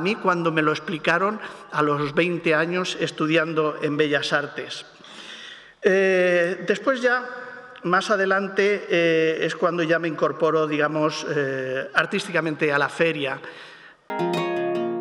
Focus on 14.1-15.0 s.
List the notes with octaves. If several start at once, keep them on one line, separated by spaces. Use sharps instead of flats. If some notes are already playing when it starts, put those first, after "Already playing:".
Already playing: G#3 C4 G#4 A#4
F3
F3 C#5 D#5
C#3
A#3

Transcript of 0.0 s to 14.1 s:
mí, cuando me lo explicaron a los 20 años estudiando en Bellas Artes. Eh, después ya, más adelante, eh, es cuando ya me incorporo, digamos, artísticamente a la feria.